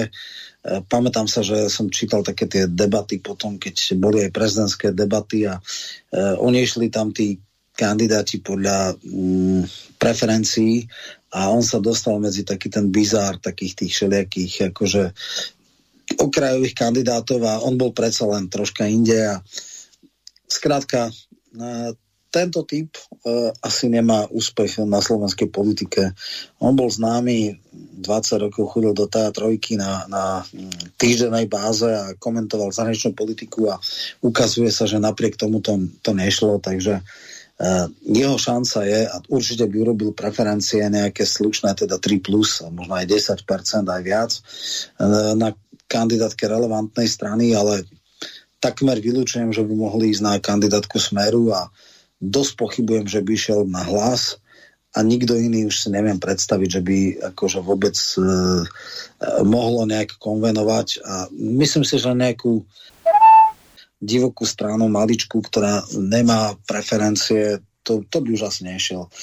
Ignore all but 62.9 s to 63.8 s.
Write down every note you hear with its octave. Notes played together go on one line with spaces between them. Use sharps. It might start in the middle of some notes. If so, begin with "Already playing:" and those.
E5
G#5
A5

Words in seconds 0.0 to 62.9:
E, pamätám sa, že som čítal také tie debaty potom, keď boli aj prezidentské debaty a e, oni išli tam tí kandidáti podľa mm, preferencií a on sa dostal medzi taký ten bizár takých tých všelijakých akože okrajových kandidátov a on bol predsa len troška inde a skrátka tento typ uh, asi nemá úspech na slovenskej politike. On bol známy, 20 rokov chodil do tá trojky na, na týždenej báze a komentoval zahraničnú politiku a ukazuje sa, že napriek tomu to, to nešlo, takže Uh, jeho šanca je, a určite by urobil preferencie nejaké slušné, teda 3+, plus, možno aj 10%, aj viac, na kandidátke relevantnej strany, ale takmer vylúčujem, že by mohli ísť na kandidátku Smeru a dosť pochybujem, že by išiel na hlas a nikto iný už si neviem predstaviť, že by akože vôbec e, mohlo nejak konvenovať a myslím si, že nejakú